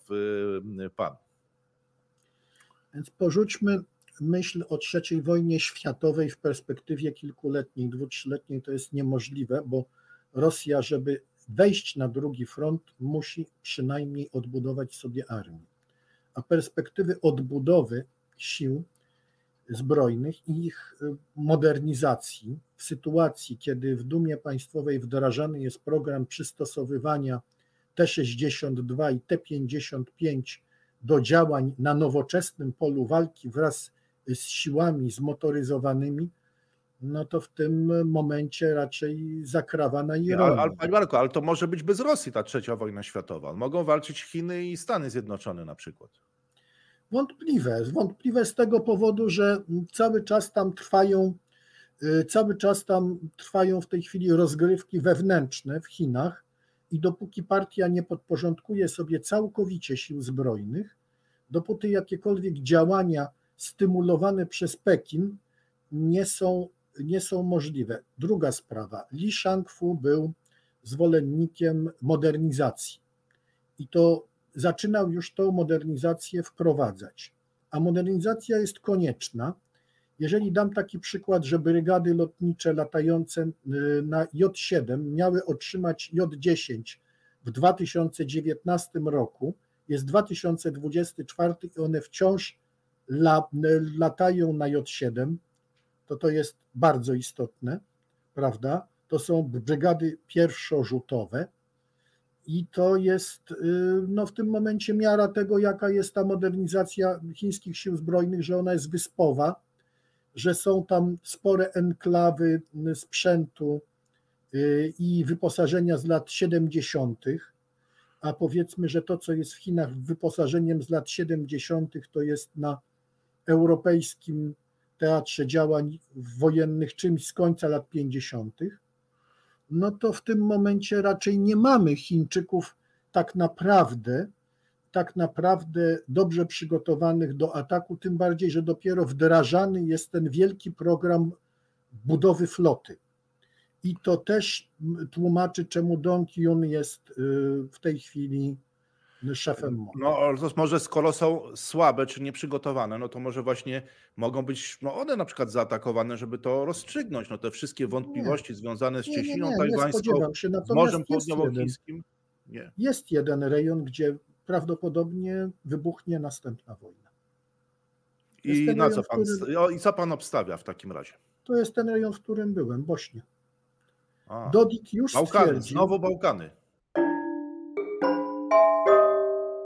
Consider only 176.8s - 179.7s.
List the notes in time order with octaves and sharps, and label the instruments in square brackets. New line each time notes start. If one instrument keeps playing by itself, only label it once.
[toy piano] D4 E4 D5
G#4
D4 C5 B5
E5 G#5 C6
G4 C#5 D#5 D#6